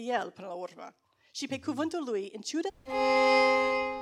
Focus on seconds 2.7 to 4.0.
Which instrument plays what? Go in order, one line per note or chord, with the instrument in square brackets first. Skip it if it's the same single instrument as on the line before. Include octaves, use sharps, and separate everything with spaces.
[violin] C4 G#4